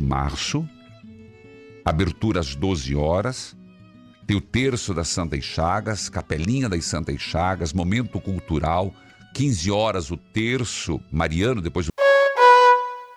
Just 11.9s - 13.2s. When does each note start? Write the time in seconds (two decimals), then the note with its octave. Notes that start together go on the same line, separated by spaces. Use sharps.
12.00 C#5
12.38 B4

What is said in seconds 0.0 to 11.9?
março, abertura às 12 horas. Tem o terço das Santas Chagas, capelinha das Santas Chagas, momento cultural. 15 horas o terço mariano, depois